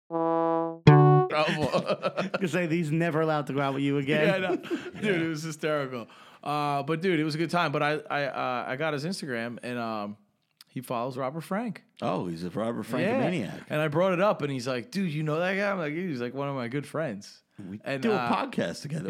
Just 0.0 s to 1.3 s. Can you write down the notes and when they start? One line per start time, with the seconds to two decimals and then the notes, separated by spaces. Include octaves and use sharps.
0.12 E3
0.87 D3 F#4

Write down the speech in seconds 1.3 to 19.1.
trouble. Because say he's never allowed to go out with you again. Yeah, I know. dude, it was hysterical. Uh, but dude, it was a good time. But I I uh, I got his Instagram and um, he follows Robert Frank. Oh, he's a Robert Yeah. Frankomaniac. And I brought it up, and he's like, "Dude, you know that guy?" I'm like, "He's like one of my good friends." We and, do a uh, podcast together.